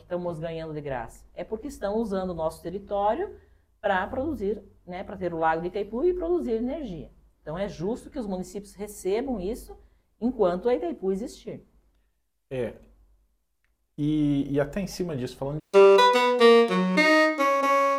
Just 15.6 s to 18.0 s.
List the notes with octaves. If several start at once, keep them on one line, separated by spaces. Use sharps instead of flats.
G3
B4
B3
A#3
F#3
D#4
C#4
C#4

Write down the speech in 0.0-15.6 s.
estamos ganhando de graça. É porque estão usando o nosso território para produzir, né, para ter o lago de Itaipu e produzir energia. Então, é justo que os municípios recebam isso enquanto a Itaipu existir. É. E, e até em cima disso, falando